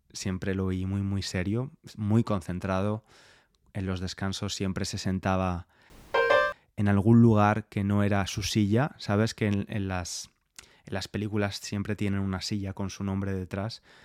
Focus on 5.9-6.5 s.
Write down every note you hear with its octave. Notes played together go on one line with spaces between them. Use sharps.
A#4 C5
C5 D5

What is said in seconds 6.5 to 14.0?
en algún lugar que no era su silla. Sabes que en, las, en las películas siempre tienen una silla con su nombre detrás.